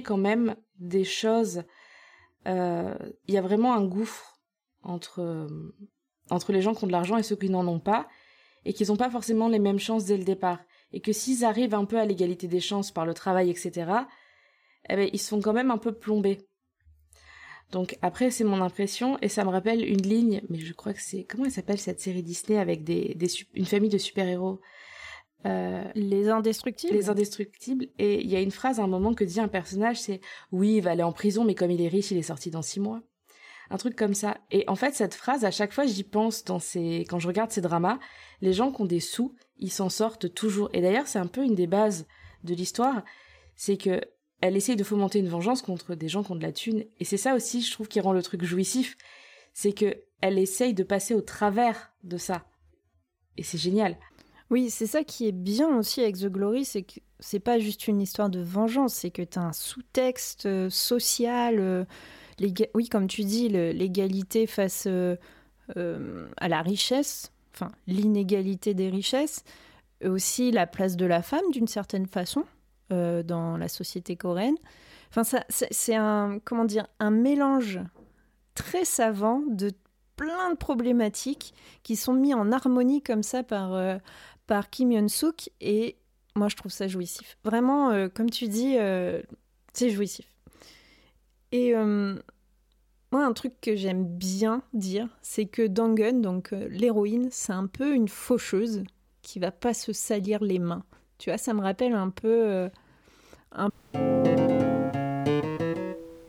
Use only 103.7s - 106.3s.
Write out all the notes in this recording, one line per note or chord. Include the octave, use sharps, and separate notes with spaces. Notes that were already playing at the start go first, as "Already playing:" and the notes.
G#2 D3 F3 A3 C4
E3
D#3
D3
C#3
C#3
D3
D#3
E3
F#3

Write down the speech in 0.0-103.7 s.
quand même des choses. euh, Il y a vraiment un gouffre entre euh, entre les gens qui ont de l'argent et ceux qui n'en ont pas, et qui n'ont pas forcément les mêmes chances dès le départ. Et que s'ils arrivent un peu à l'égalité des chances par le travail, etc., eh ben, ils sont quand même un peu plombés. Donc après, c'est mon impression, et ça me rappelle une ligne, mais je crois que c'est... Comment elle s'appelle cette série Disney avec des, des une famille de super-héros? Euh, Les indestructibles? les indestructibles. Et il y a une phrase à un moment que dit un personnage, c'est oui, il va aller en prison, mais comme il est riche, il est sorti dans six mois. Un truc comme ça. Et en fait, cette phrase, à chaque fois, j'y pense dans ces, quand je regarde ces dramas, les gens qui ont des sous, ils s'en sortent toujours. Et d'ailleurs, c'est un peu une des bases de l'histoire, c'est que elle essaye de fomenter une vengeance contre des gens qui ont de la thune. Et c'est ça aussi, je trouve, qui rend le truc jouissif. C'est que elle essaye de passer au travers de ça. Et c'est génial. Oui, c'est ça qui est bien aussi avec The Glory, c'est que c'est pas juste une histoire de vengeance, c'est que tu as un sous-texte euh, social, euh, oui, comme tu dis, l'égalité face euh, euh, à la richesse, enfin l'inégalité des richesses, aussi la place de la femme d'une certaine façon euh, dans la société coréenne. Enfin, c'est un comment dire un mélange très savant de plein de problématiques qui sont mis en harmonie comme ça par par Kim Yeon-suk et moi je trouve ça jouissif. Vraiment, comme tu dis, c'est jouissif. Et euh, moi, un truc que j'aime bien dire, c'est que Dangun, donc euh, l'héroïne, c'est un peu une faucheuse qui va pas se salir les mains. Tu vois, ça me rappelle un peu, euh, un